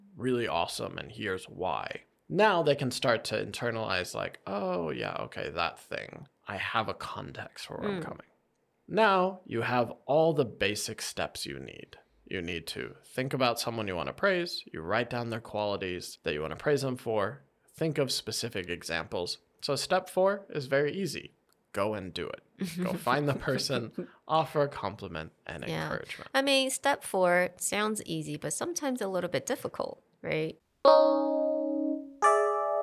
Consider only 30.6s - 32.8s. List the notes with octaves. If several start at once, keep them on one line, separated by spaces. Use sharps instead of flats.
C#4 D#4
G#4 D5 E5